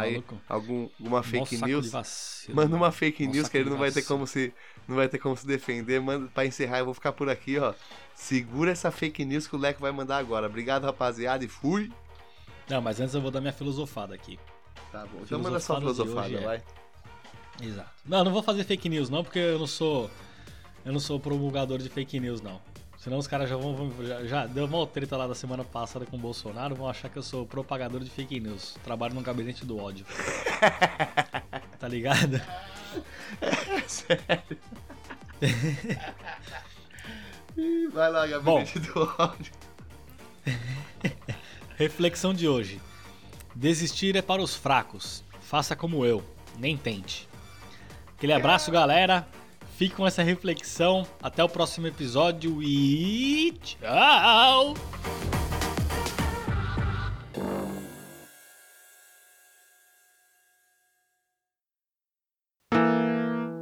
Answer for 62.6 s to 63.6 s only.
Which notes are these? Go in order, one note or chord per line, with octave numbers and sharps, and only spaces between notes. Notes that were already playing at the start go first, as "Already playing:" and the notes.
E3 A#3 A4